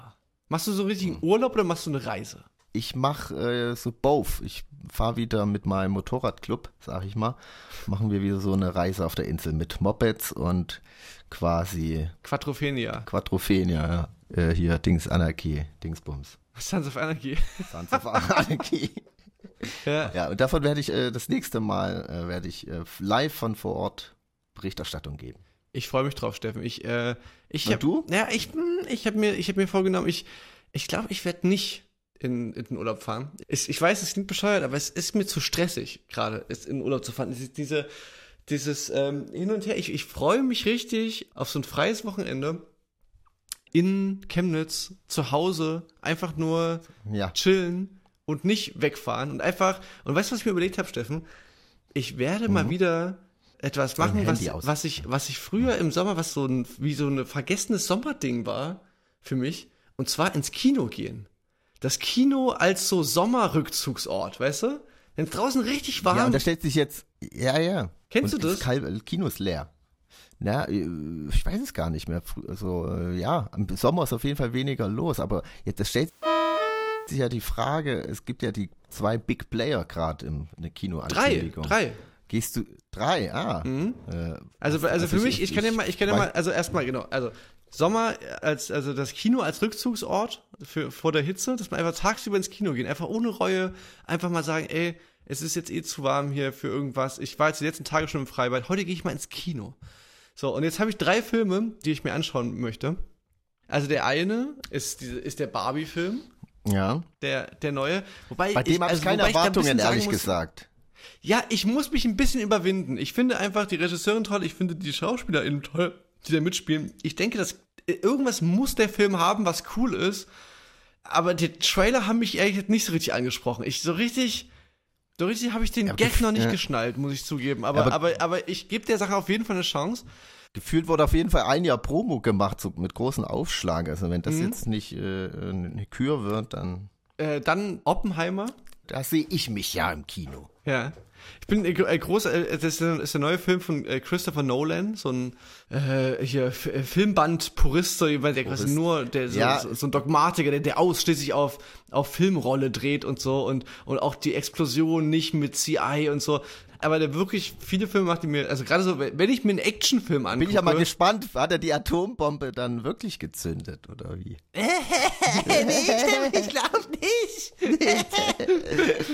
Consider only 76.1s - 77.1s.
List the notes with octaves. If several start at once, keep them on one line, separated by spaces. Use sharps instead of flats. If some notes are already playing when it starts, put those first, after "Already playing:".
E4 D#5
A4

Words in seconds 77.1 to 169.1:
sich ja die Frage, es gibt ja die zwei Big Player gerade im in der drei Kinoankündigung. drei Gehst du drei? Ah. Mhm. Äh, Also, also für mich, ich kann ja mal, ich kann ja mal, also erstmal genau, also Sommer als, also das Kino als Rückzugsort für, vor der Hitze, dass man einfach tagsüber ins Kino gehen, einfach ohne Reue, einfach mal sagen, ey, es ist jetzt eh zu warm hier für irgendwas. Ich war jetzt die letzten Tage schon im Freibad, heute gehe ich mal ins Kino. So, und jetzt habe ich drei Filme, die ich mir anschauen möchte. Also der eine ist, diese, ist der Barbie-Film, Ja. der, der neue. Wobei Bei dem ich, habe ich also, keine Erwartungen, ehrlich muss, gesagt. Ja, ich muss mich ein bisschen überwinden. Ich finde einfach die Regisseurin toll, ich finde die SchauspielerInnen toll, die da mitspielen. Ich denke, dass äh, irgendwas muss der Film haben, was cool ist. Aber die Trailer haben mich ehrlich gesagt nicht so richtig angesprochen. Ich so richtig, so richtig habe ich den Ja, Gag noch nicht ja. geschnallt, muss ich zugeben. Aber, Ja, aber, aber- aber, ich gebe der Sache auf jeden Fall eine Chance. Gefühlt wurde auf jeden Fall ein Jahr Promo gemacht, so mit großen Aufschlag. Also wenn das Mhm. jetzt nicht äh, eine Kür wird, dann Äh, dann Oppenheimer. Da sehe ich mich ja im Kino. Ja. Ich bin äh, äh, groß, äh, das ist, der- ist der neue Film von äh, Christopher Nolan, so ein äh, hier äh, Filmband-Purist, so jemand, der quasi nur, der so, Ja. so, so ein Dogmatiker, der, der ausschließlich auf auf Filmrolle dreht und so und und auch die Explosion nicht mit CI und so. Aber der wirklich viele Filme macht, die mir, also gerade so, wenn ich mir einen Actionfilm angucke, Bin ich ja mal gespannt, hat er die Atombombe dann wirklich gezündet oder wie? ich glaube nicht.